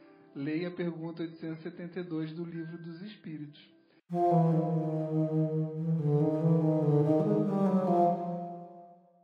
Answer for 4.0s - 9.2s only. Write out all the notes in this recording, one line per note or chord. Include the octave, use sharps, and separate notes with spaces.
F3
E3
D#3
E3
D3
D#3
E3
D#3
D3
D#3
G3
G#3
G3
F#3
F3